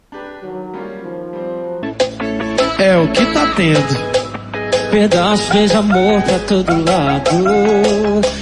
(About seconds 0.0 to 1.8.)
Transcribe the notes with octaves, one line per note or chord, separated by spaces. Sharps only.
D4 G4 B4
D#3 F#3
G3 A#3 C#4 F4
D#3 F3
G3 C4
F#3